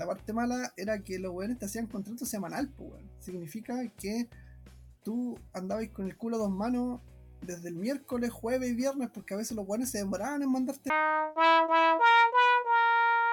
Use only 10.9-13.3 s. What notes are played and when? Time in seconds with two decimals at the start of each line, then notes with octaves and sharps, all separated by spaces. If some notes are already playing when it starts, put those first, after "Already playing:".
Already playing: D#4
11.36 E4
11.68 E4
11.99 A#4
12.32 B4
12.65 A#4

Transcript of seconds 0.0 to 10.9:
La parte mala era que los weones te hacían contrato semanal, pues, weón. Significa que tú andabas con el culo a dos manos desde el miércoles, jueves y viernes, porque a veces los weones se demoraban en mandarte